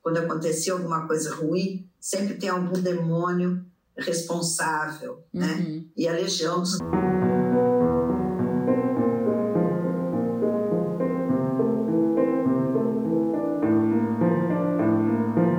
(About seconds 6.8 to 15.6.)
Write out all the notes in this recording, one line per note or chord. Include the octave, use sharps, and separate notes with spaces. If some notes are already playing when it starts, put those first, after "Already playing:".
Already playing: E2
F#3
B2
B3
E2
F#3
B2
C4
A#2
G#3
F3
C4
A#2
G#3
F3
C4
C3
A3
E3
C4
C3
A3
E3
D4
A2
A#3
F3
D4
A2
A#3
F3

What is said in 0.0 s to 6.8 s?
quando acontecia alguma coisa ruim, sempre tem algum demônio responsável, né? uhum. né? E a legião dos